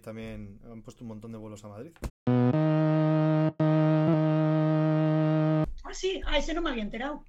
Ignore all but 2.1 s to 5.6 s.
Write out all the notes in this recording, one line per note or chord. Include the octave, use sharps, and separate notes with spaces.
B2
D#3
D#3
E3
D#3